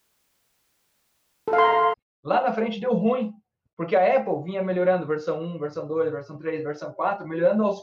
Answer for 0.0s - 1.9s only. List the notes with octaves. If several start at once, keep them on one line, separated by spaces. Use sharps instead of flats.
A4
F5
C6
A#5